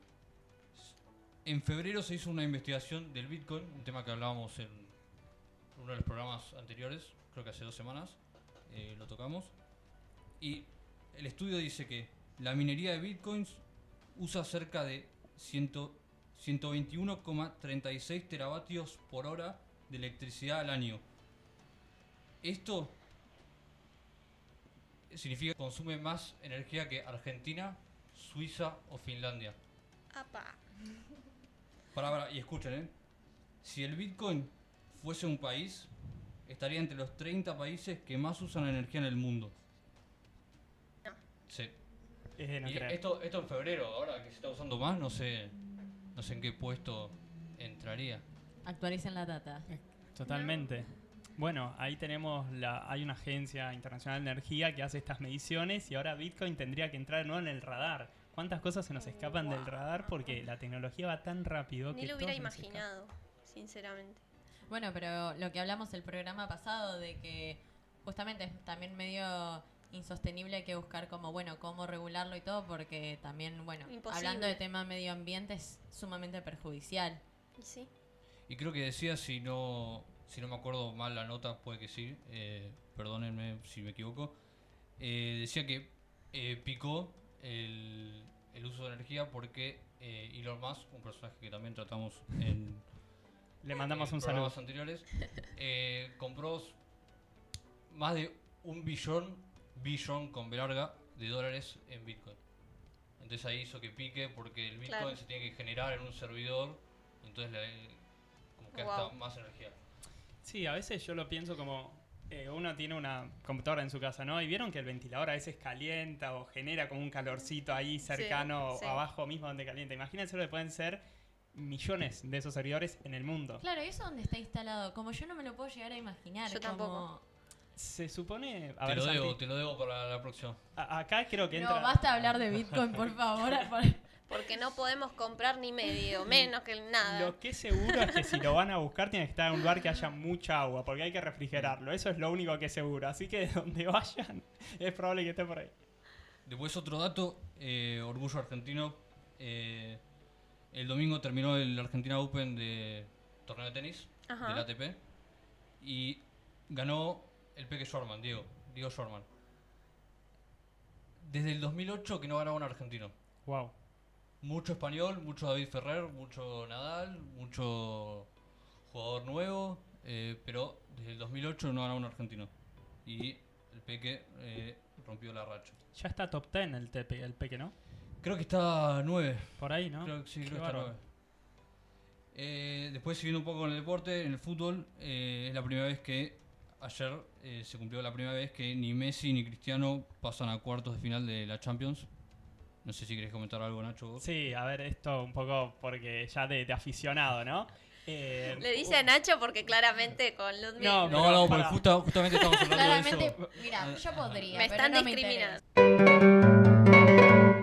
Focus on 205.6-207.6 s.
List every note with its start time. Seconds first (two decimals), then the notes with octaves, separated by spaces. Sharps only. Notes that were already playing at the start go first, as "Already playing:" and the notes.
205.77 G3 B4
205.99 G3
206.07 C#5
206.21 G3
206.42 A2
206.65 A2
206.86 G3
206.93 C#5
207.08 G3
207.18 B4
207.22 C#5
207.29 A2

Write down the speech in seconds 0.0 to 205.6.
en febrero se hizo una investigación del Bitcoin, un tema que hablábamos en uno de los programas anteriores, creo que hace dos semanas, eh, lo tocamos. Y el estudio dice que la minería de Bitcoins usa cerca de 100 121,36 teravatios por hora de electricidad al año. Esto significa que consume más energía que Argentina, Suiza o Finlandia. Apa. Para, para, y escuchen, ¿eh? Si el Bitcoin fuese un país, estaría entre los 30 países que más usan energía en el mundo. No. Sí. Eh, no Y creo. esto, esto en febrero, ahora que se está usando más, no sé, no sé en qué puesto entraría. Actualicen la data. Totalmente. Bueno, ahí tenemos la, hay una agencia internacional de energía que hace estas mediciones y ahora Bitcoin tendría que entrar no en el radar. ¿Cuántas cosas se nos escapan del radar porque la tecnología va tan rápido Ni que lo hubiera imaginado, sinceramente. Bueno, pero lo que hablamos el programa pasado de que justamente es también medio insostenible hay que buscar como, bueno, cómo regularlo y todo, porque también, bueno, Imposible. hablando de tema medio ambiente es sumamente perjudicial. ¿Y sí? Y creo que decía, si no, si no me acuerdo mal la nota, puede que sí, eh, perdónenme si me equivoco, eh, decía que eh, picó el, el uso de energía porque eh, Elon Musk, un personaje que también tratamos en, Le mandamos en un saludo. anteriores, eh, compró más de un billón, billón con B larga, de dólares en Bitcoin. Entonces ahí hizo que pique porque el Bitcoin Claro. se tiene que generar en un servidor, entonces le, como que Wow. gasta más energía. Sí, a veces yo lo pienso como eh, uno tiene una computadora en su casa, ¿no? Y vieron que el ventilador a veces calienta o genera como un calorcito ahí cercano sí. abajo mismo donde calienta. Imagínense lo que pueden ser millones de esos servidores en el mundo. Claro, ¿y eso dónde está instalado? Como yo no me lo puedo llegar a imaginar. Yo como- tampoco. Se supone... A te ver, lo debo, te lo debo para la próxima. a- acá creo que No, basta hablar de Bitcoin, por favor. por- Porque no podemos comprar ni medio, menos que nada. Lo que es seguro es que si lo van a buscar tiene que estar en un lugar que haya mucha agua, porque hay que refrigerarlo. Eso es lo único que es seguro. Así que donde vayan es probable que esté por ahí. Después otro dato, eh, orgullo argentino. eh, el domingo terminó el Argentina Open de torneo de tenis Ajá. del ATP y ganó el Peque Shorman, Diego, Diego Shorman. Desde el 2008 que no ganaba un argentino. Wow. Mucho español, mucho David Ferrer, mucho Nadal, mucho jugador nuevo, eh, pero desde el 2008 no ganaba un argentino. Y el Peque eh, rompió la racha. Ya está top 10 el, tepe, el peque, ¿no? Creo que está 9. Por ahí, ¿no? Creo sí, Qué creo que está bárbaro. 9. Eh, después siguiendo un poco con el deporte, en el fútbol, eh, es la primera vez que ayer eh, se cumplió la primera vez que ni Messi ni Cristiano pasan a cuartos de final de la Champions. No sé si querés comentar algo, Nacho. vos. Sí, a ver, esto un poco porque ya de, de aficionado, ¿no? Eh, Le dice a Nacho porque claramente con Ludmilla. No, No, pero no, porque justa- justamente estamos hablando de Claramente, eso. mira, yo podría, Me pero están no discriminando.